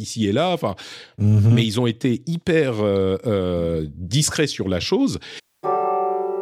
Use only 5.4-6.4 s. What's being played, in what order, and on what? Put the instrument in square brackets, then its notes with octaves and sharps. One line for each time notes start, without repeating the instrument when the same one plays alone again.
[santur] F#3 G3 G4 A4